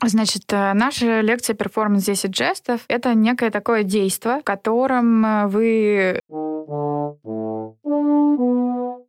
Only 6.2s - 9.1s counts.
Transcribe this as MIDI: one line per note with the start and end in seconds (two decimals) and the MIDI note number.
6.32 6.59 51
6.68 7.06 50
7.26 7.65 45
7.86 8.35 62
8.37 8.95 59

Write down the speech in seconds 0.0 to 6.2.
Значит, э, наша лекция «Перформанс 10 жестов»— это некое такое действие, в котором э, вы